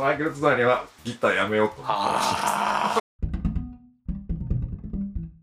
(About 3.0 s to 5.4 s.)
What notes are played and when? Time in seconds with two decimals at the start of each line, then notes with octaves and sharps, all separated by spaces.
3.23 D3
3.33 E3
3.45 A3
3.55 B3
4.09 G3
4.29 E3
4.40 C3
4.50 C3
4.62 C3
4.72 A3
4.84 A3
4.93 G3
5.15 E3